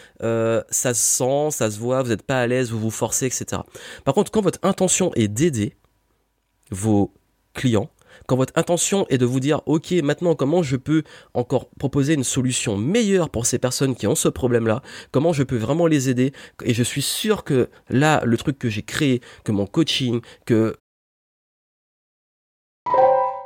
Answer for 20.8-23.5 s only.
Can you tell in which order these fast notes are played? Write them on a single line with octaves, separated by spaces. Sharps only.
B5 A#5 C5 G5 C#5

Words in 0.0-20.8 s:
euh, ça se sent, ça se voit, vous n'êtes pas à l'aise, vous vous forcez, etc. Par contre, quand votre intention est d'aider vos clients, quand votre intention est de vous dire, ok, maintenant comment je peux encore proposer une solution meilleure pour ces personnes qui ont ce problème-là, comment je peux vraiment les aider, et je suis sûr que là, le truc que j'ai créé, que mon coaching, que